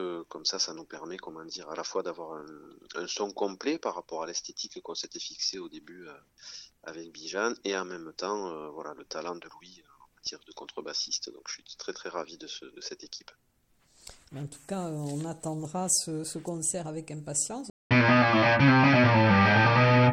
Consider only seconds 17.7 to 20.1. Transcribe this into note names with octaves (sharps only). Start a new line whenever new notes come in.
B2
A#2
B2
A#2
A2
A#2
C#3
C3
C#3
B2
A#2
A2
G2
G#2
A2
A#2
B2